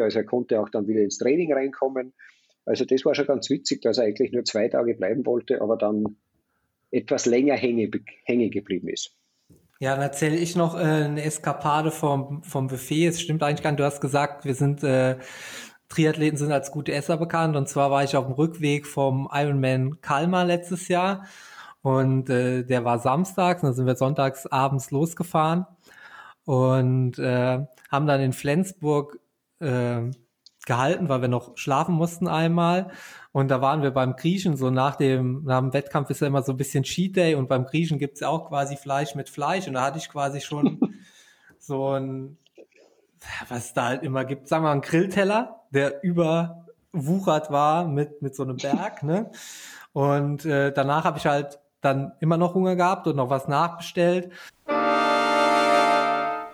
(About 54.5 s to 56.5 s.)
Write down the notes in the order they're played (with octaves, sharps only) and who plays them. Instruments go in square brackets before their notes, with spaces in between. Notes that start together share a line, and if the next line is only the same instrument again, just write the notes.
[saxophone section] D#2 D4 D5 [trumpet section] D#4 A4 F5